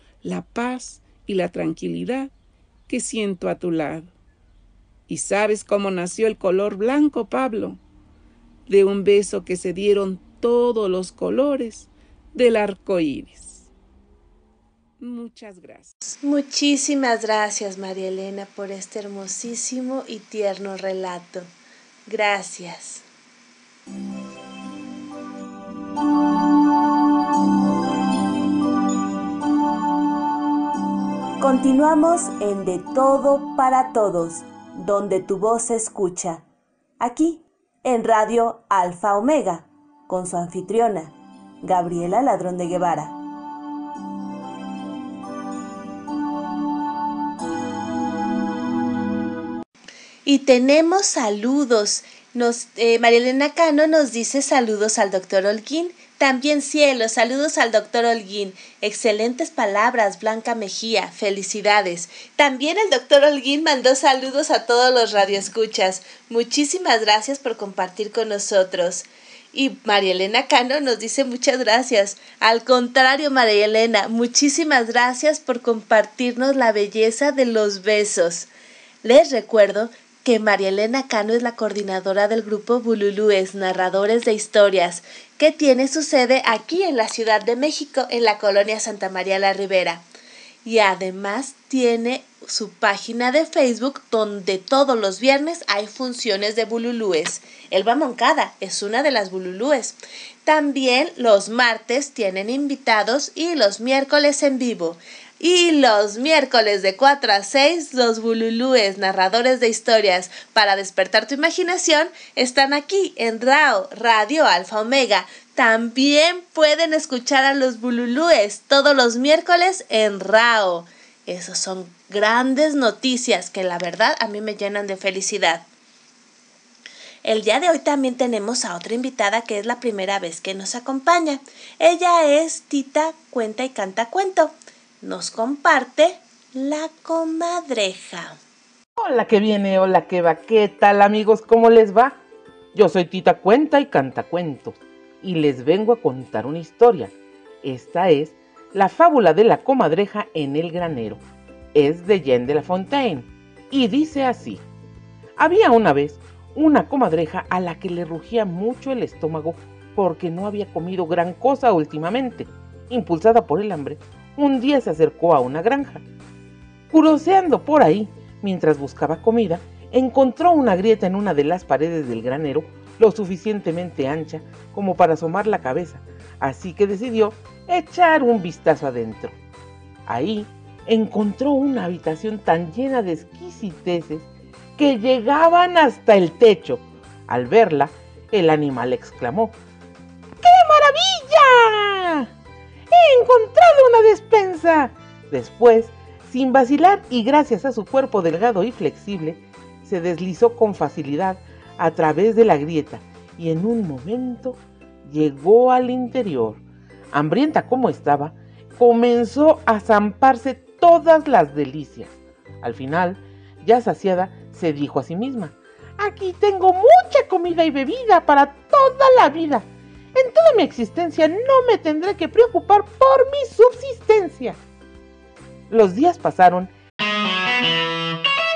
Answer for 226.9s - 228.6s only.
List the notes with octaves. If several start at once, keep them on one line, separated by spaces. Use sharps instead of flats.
G#3
F#3
B3
E3
C#5
E5